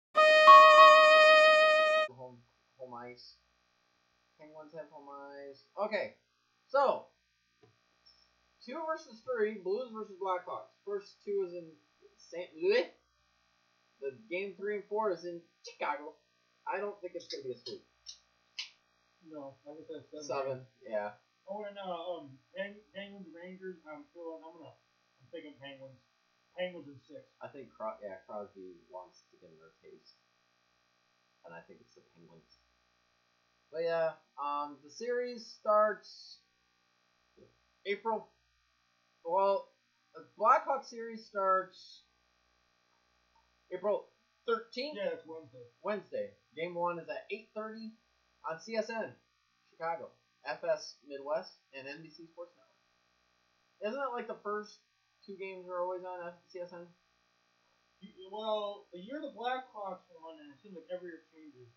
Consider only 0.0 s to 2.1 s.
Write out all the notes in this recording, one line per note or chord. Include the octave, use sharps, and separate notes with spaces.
D#5 D#6
C#6
C#6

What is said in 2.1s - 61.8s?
home home ice. Penguins have home ice. Okay, so two versus three. Blues versus Blackhawks. First two is in St. Louis. The game three and four is in Chicago. I don't think it's gonna be a sweep. No, I said, seven. Seven, yeah. Oh, and uh, um, Peng- Penguins Rangers. I'm feeling. I'm gonna. I'm thinking Penguins. Penguins in six. I think Cro- yeah Crosby wants to get their taste, and I think it's the Penguins. But yeah, um, the series starts April. Well, the Blackhawk series starts April thirteenth. Yeah, it's Wednesday. Wednesday. Game one is at eight thirty on CSN, Chicago, FS Midwest, and NBC Sports Network. Isn't it like the first two games are always on CSN? Well, the year the Blackhawks won, and it seems like every year changes.